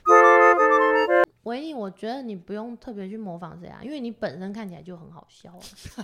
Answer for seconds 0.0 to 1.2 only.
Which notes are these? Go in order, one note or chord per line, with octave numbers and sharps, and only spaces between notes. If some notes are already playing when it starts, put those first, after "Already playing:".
F4 A4 C5 D#6
D6
D#6
D#4 A4 C5 D#6
D6
C6
A#5
F4 C5 D5